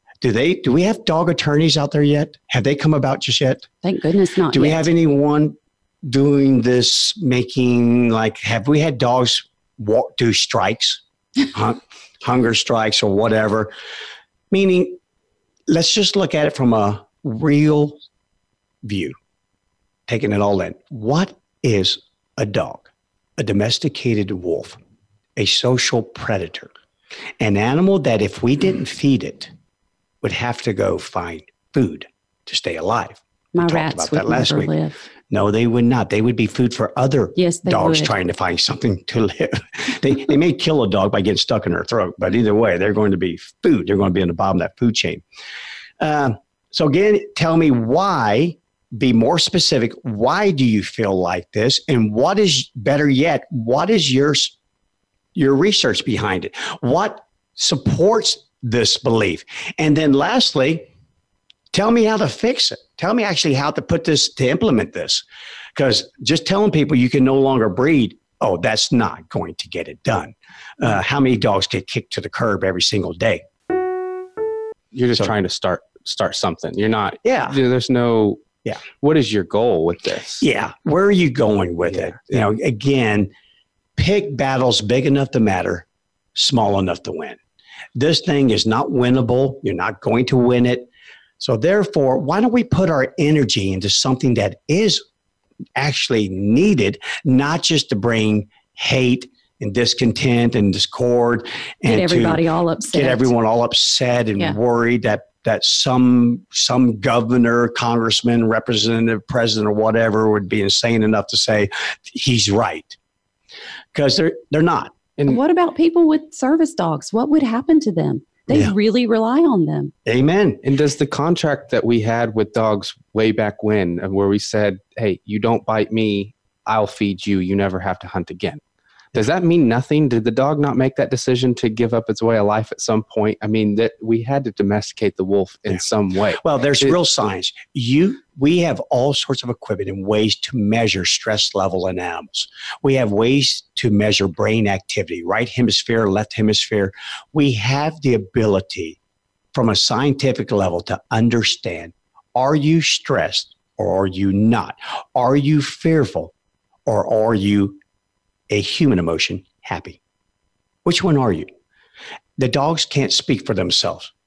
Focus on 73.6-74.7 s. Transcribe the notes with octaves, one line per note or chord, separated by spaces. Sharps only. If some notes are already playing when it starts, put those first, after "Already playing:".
F#4
A4